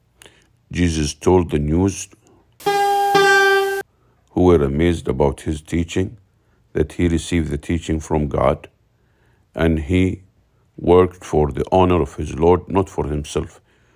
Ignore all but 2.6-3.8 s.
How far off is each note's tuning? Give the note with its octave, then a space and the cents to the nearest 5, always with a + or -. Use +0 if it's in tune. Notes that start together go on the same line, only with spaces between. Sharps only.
G4 +40
G4 +0